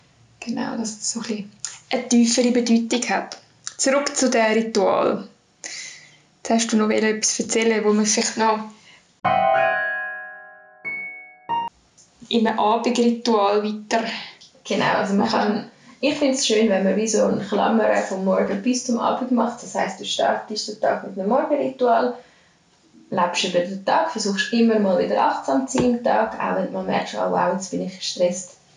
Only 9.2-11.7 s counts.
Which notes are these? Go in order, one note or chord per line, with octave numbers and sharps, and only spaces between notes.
D#5 E5 F#5 G5 C6
F6 F#6 G#6 A#6 D7 D#7
C#7
A#5